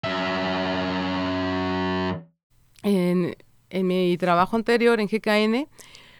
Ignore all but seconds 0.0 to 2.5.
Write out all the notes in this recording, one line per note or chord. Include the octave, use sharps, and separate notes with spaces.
F#2 E5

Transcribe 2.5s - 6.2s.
en, en mi trabajo anterior en GKN